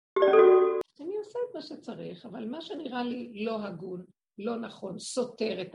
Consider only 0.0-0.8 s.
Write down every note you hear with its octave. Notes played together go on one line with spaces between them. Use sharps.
G4
D5
C#4
A4
F#4